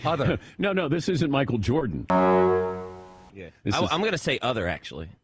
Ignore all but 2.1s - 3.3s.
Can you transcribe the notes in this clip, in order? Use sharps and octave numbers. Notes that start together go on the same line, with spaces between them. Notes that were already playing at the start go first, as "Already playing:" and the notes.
Already playing: F#2 F#3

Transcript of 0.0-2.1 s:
Other. no, no, this isn't Michael Jordan.